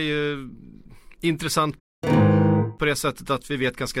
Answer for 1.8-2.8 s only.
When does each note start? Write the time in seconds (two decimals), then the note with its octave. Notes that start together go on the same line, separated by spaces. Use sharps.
2.03 E3
2.07 D#3
2.10 E2
2.13 G#2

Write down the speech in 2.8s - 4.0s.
på det sättet att vi vet ganska,